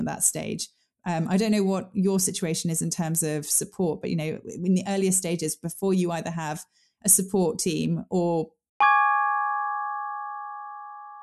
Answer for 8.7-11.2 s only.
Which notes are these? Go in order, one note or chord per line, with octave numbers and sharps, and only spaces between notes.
G#5 C#6 D6 G#6